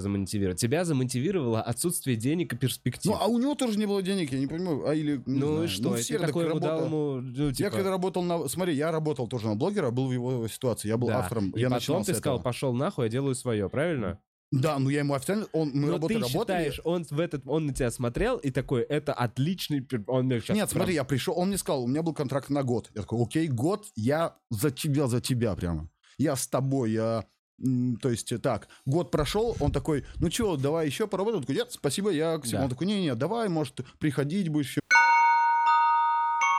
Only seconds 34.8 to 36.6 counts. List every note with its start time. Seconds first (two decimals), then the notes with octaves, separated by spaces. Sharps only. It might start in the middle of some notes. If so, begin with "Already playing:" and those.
34.91 A#5 D#6 F#6 C#7
35.66 A#5 D#6 F#6
36.41 A#5 C#6 C#7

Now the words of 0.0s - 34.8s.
замотивировал. Тебя замотивировало отсутствие денег и перспектив. Ну, а у него тоже не было денег, я не понимаю. А или... Не ну знаю. и что? Ну, все такой ему работа... дал ему... Ну, типа... Я когда работал на... Смотри, я работал тоже на блогера, был в его ситуации. Я был да. автором. И я потом ты сказал, пошел нахуй, я делаю свое, правильно? Да, ну я ему официально, он, мы Но работали, ты работали. считаешь, он в этот, он на тебя смотрел и такой, это отличный, он мне сейчас... Нет, смотри, я пришел, он мне сказал, у меня был контракт на год. Я такой, окей, год, я за тебя, за тебя прямо. Я с тобой, я... То есть, так, год прошел, он такой, ну что, давай еще поработаем? Он такой, нет, спасибо, я... Да. Он такой, не-не, давай, может, приходить будешь еще